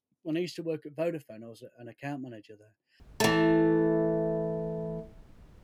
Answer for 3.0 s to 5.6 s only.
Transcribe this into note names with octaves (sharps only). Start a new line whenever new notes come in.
E3 A3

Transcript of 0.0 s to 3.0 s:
when I used to work at Vodafone, I was an account manager there